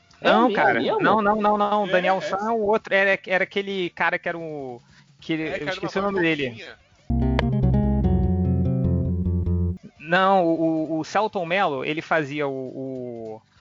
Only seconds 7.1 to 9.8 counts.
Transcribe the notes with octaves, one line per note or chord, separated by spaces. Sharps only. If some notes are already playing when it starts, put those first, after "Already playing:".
Already playing: C2 A#3
C3
C3 A#3
G#3
C2 F#3
G#3
C2
F2 F#3
F2
C3
C3
F2
F2
F2
F2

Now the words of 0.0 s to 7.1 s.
Não, É cara. mesmo? Não, não, não, não. É, Daniel é. San, o outro. Era, era aquele cara que era o. Que, É, eu cara, esqueci o nome dele. boquinha.